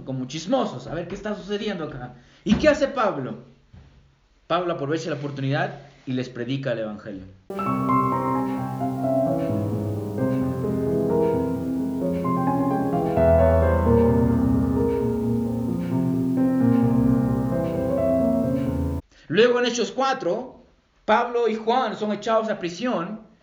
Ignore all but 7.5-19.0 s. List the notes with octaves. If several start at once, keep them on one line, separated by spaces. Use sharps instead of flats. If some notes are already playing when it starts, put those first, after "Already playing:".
Already playing: G3
E6
C3 C#6
C3 C6
C4 A#5
G3 G#5
C3 G5
C3 F5
C#4 E5
E3 C#5
G#2
G#2
G3
C3 C5
F2
G#3
E3
E3 A#4
F2
F2
G#3
F3 C#5
C3 C6
G5
C#4 G#5
G#5
G#3 G5
E3 F5
E2 E5
E2 C#5
G3 C5
A#2 A#4
C2
C2
G#3
G#3 A#4
A#2
A#2
C4
F3
C3
C3
C4
A#2
C2
C2
G3
E3 C5
F2 C5
C#5
F2 E5
A#3 C#5
C#3 C5
E2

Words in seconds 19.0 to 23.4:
Luego en Hechos 4, Pablo y Juan son echados a prisión